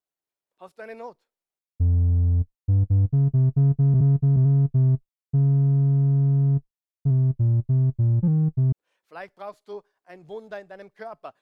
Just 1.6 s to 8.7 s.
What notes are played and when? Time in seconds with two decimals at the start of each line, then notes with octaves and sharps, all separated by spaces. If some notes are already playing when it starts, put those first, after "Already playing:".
1.80 F2
2.68 G2
2.90 G2
3.12 C#3
3.33 C3
3.56 C#3
3.79 C#3
3.94 C3
4.00 C#3
4.22 C#3
4.36 C3
4.45 C#3
4.74 C3
5.33 C#3
7.05 C#3
7.10 C3
7.39 A#2
7.69 C3
7.99 A#2
8.23 F3
8.28 D#3
8.57 C3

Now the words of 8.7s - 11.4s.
Vielleicht brauchst du ein Wunder in deinem Körper.